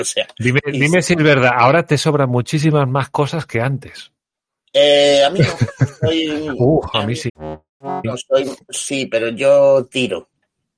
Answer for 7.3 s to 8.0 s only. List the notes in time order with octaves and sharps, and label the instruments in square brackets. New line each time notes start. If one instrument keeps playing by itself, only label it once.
[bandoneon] D#2
C#3 F#3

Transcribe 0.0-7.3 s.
O sea, Dime, dime si es verdad, ahora te sobran muchísimas más cosas que antes. eh, a mí no. Soy, Uh, a mí sí.